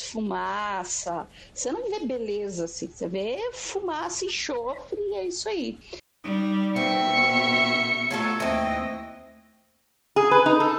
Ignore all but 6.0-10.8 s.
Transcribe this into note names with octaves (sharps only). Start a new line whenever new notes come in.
G3 D#4
B2 C4 E5 C#7
B3 C#6
F#3 A3 F4 A4 C#6
D#2 E3 C4 D#5
G#4
B4
D#4
A4